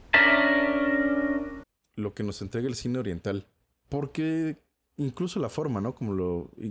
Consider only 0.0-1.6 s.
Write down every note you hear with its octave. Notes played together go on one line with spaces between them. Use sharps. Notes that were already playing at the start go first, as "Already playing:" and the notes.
C#4 D4 A#4 E5 A5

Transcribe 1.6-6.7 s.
lo que nos entrega el cine oriental. Porque incluso la forma, ¿no? Como lo,